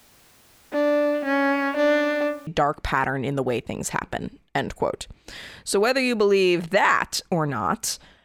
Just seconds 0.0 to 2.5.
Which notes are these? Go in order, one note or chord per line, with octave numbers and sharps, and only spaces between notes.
D4
C#4
D4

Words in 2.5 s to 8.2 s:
dark pattern in the way things happen, end quote. So whether you believe that or not,